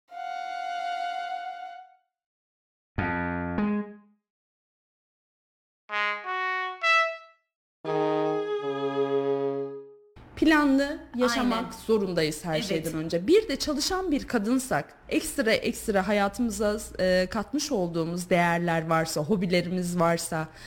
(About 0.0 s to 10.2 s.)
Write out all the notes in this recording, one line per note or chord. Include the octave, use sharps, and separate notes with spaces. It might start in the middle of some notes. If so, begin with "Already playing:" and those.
F5 F#5
F2
G#3
G#3
F#4
E5
D#3 G#4
C#3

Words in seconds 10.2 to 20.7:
Planlı yaşamak Aynen. zorundayız her Evet. şeyden önce. Bir de çalışan bir kadınsak ekstra ekstra hayatımıza e, katmış olduğumuz değerler varsa, hobilerimiz varsa,